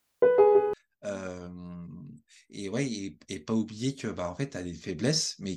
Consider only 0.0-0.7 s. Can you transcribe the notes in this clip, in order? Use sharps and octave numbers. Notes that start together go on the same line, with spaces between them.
B4
G#4
G#4